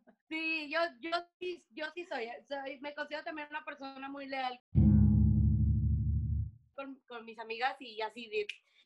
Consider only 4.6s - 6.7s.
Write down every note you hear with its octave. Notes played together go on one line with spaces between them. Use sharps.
D#1 D2 G#2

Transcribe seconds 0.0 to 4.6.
sí, yo, yo sí, yo sí soy, soy- me considero también una persona muy leal